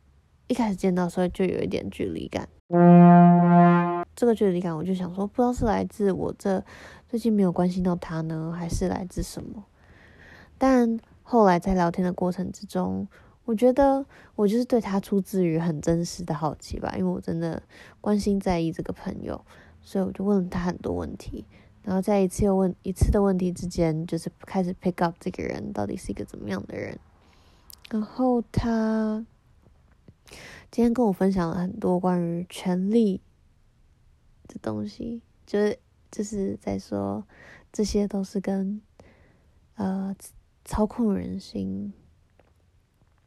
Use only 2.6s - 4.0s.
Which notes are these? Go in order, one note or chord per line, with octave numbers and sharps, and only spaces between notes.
F3
F3